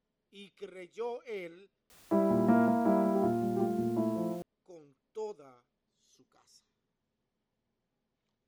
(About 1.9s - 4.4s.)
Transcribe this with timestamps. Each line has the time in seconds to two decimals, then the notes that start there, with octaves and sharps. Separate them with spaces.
2.11 G3 E4
2.30 A#2
2.48 A#3 E4
2.68 A#3
2.85 G3 E4
3.05 A#3
3.14 G4
3.23 A#2 F4
3.42 G3
3.56 G4
3.60 A3 F4
3.78 A#2
3.96 A3 E4
4.16 F3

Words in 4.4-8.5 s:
con toda su casa.